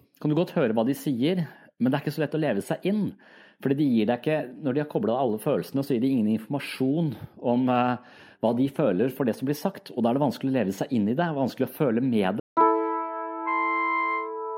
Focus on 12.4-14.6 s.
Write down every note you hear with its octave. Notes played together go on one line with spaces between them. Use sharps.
E4 A4
C6